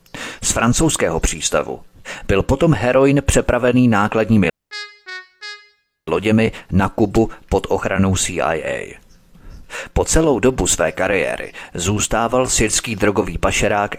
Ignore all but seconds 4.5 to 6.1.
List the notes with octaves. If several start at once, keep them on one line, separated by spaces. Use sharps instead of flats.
G#4
F#4
G#4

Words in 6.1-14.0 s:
loděmi na Kubu pod ochranou CIA. Po celou dobu své kariéry zůstával syrský drogový pašerák